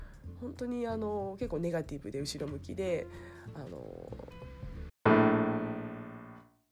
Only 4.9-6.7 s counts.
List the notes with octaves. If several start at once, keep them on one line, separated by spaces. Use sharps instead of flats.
A#1 A2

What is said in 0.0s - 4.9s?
本当にあの結構ネガティブで後ろ向きであの